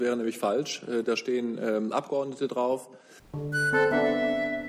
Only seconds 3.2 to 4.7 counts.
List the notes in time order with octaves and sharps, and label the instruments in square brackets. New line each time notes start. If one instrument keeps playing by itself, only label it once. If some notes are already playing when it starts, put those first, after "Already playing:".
[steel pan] D3
[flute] F#6
[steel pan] C4 [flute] A4
[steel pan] B3 D4 [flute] E5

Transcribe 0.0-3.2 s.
wäre nämlich falsch. Da stehen ähm, Abgeordnete drauf.